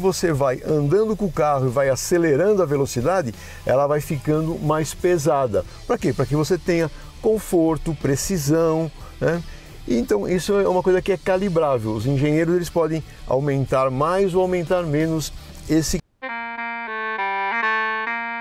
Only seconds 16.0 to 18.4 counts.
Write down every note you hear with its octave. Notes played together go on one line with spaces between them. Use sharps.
C4
A#3
A#3
A3
G3
A#3
A3
A#3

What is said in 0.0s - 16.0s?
você vai andando com o carro e vai acelerando a velocidade, ela vai ficando mais pesada. Para quê? Para que você tenha conforto, precisão, né? Então isso é uma coisa que é calibrável. Os engenheiros eles podem aumentar mais ou aumentar menos esse